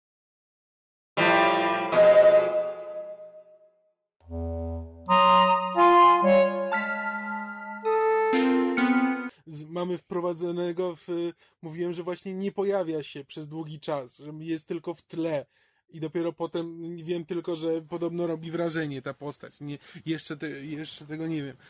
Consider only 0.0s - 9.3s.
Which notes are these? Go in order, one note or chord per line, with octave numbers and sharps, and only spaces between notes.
A2 F3 G3
F2 B2 G#3
E2
F#3 A#5 C6 D#6
F4 G#5 C6
G3 C#5
G#3 A5 F6 B6
A4 D#6
C4 F4 A#4
B3 C4 F6 C#7